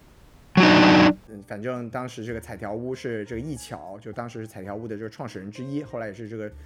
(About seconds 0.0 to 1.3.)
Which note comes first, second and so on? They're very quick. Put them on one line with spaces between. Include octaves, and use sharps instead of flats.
F#3 F#4 D#4 D4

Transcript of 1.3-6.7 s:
反正当时这个彩条屋是这个易巧，就当时是彩条屋的这个创始人之一，后来也是这个